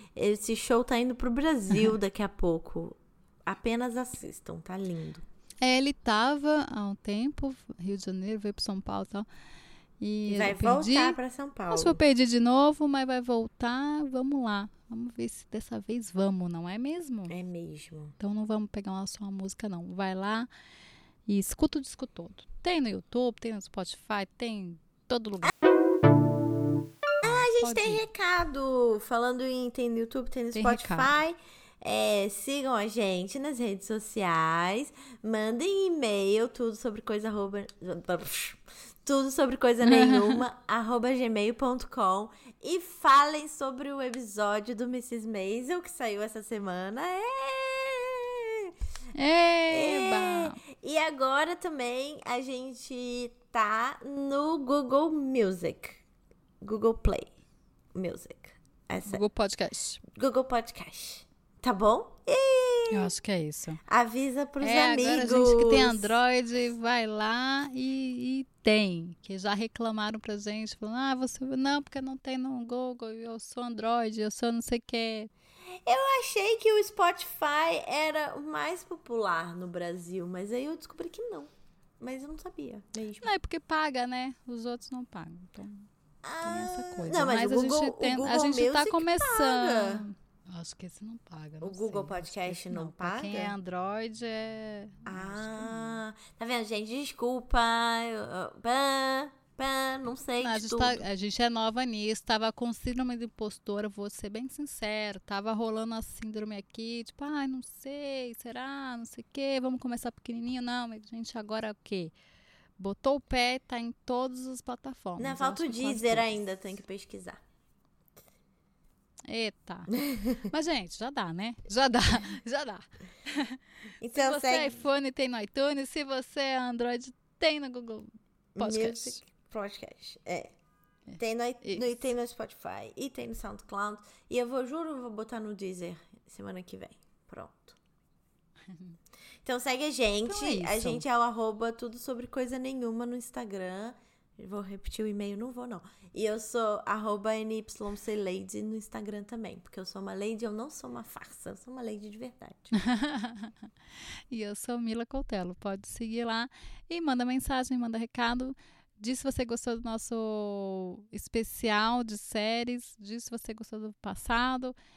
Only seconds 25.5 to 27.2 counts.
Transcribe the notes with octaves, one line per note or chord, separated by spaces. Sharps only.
D#4 E4 F#4 B4 C5
A#2 D3 D4 E4 A4
D5 F6